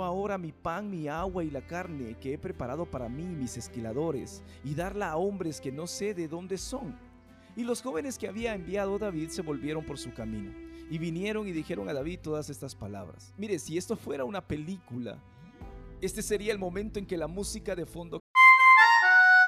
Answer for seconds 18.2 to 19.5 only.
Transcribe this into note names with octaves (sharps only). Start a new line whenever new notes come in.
C6
C6
A5
A#5
F#5